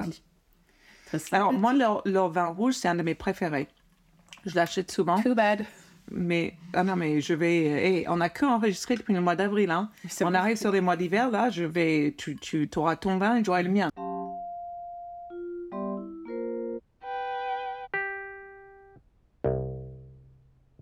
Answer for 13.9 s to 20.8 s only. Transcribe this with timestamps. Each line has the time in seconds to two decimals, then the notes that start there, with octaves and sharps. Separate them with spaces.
13.96 F#3 C#4 G4 F5 A5 C6
14.26 F5
15.30 F4
15.72 G3 B3 G4 D5 E5 C6
15.97 E4
16.25 A#3 F4 A#4 C5
17.03 B4 G5
17.94 G4
19.44 C2